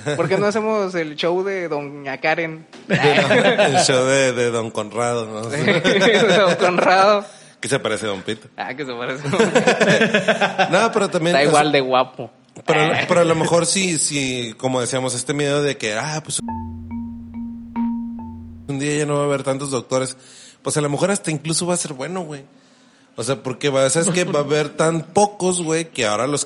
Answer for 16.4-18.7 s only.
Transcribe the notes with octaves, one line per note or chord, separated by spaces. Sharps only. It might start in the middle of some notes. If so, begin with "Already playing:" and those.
Already playing: A#3
F2
A#3
A#3
A#3
F2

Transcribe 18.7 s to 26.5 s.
un día ya no va a haber tantos doctores, pues a lo mejor hasta incluso va a ser bueno, güey. O sea, porque va, ¿sabes que Va a haber tan pocos, güey, que ahora los